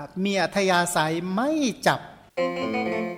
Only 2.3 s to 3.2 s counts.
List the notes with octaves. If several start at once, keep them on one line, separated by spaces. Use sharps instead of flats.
F3 C4
C4
A2
B3
F3
A3